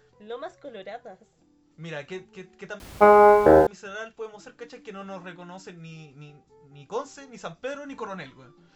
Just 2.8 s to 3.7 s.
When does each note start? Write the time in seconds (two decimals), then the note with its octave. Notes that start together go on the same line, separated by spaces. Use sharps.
3.01 G#3
3.45 D#2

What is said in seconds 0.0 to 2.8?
Lomas coloradas. Mira, ¿qué, qué, qué tan